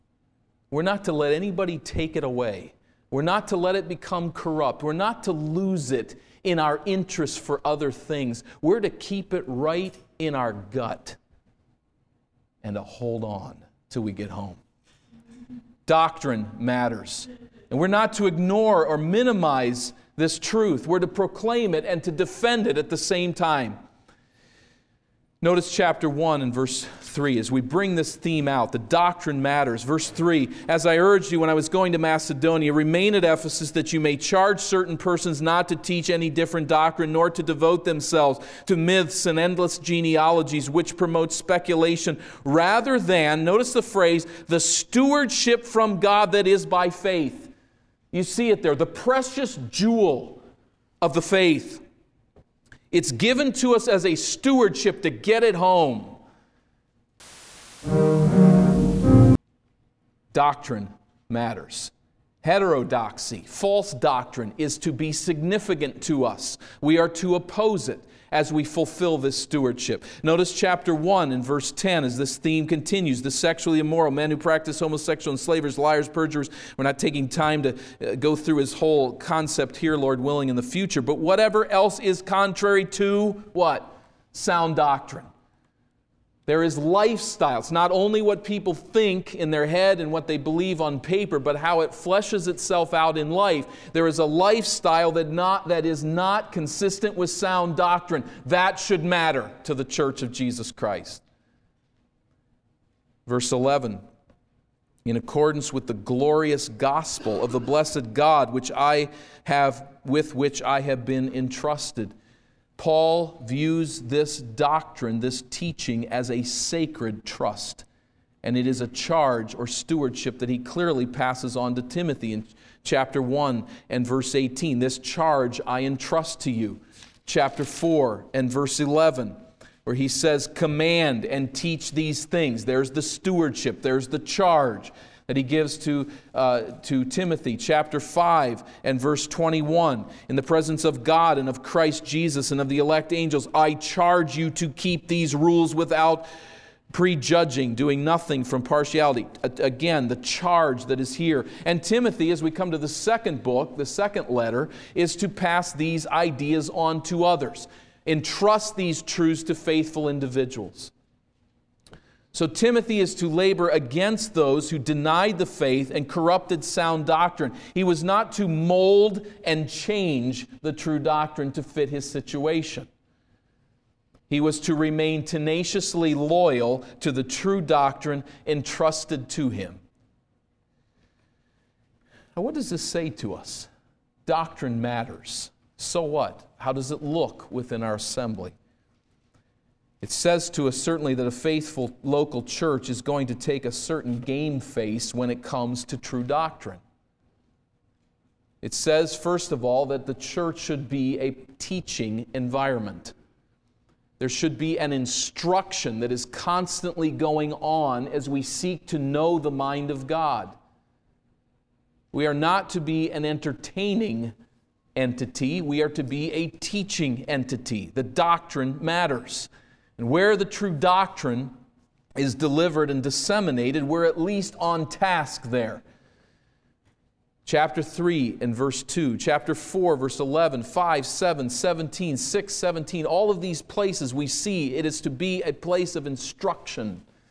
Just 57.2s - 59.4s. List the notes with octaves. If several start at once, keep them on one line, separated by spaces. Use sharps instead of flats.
D#3 G3
D#3 F#3 G3 A#3
G1
F1 G2 A#2 C4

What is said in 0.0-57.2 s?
We're not to let anybody take it away. We're not to let it become corrupt. We're not to lose it in our interest for other things. We're to keep it right in our gut and to hold on till we get home. Doctrine matters. And we're not to ignore or minimize this truth. We're to proclaim it and to defend it at the same time. Notice chapter 1 and verse 3 as we bring this theme out. The doctrine matters. Verse 3 As I urged you when I was going to Macedonia, remain at Ephesus that you may charge certain persons not to teach any different doctrine, nor to devote themselves to myths and endless genealogies which promote speculation, rather than, notice the phrase, the stewardship from God that is by faith. You see it there, the precious jewel of the faith. It's given to us as a stewardship to get it home.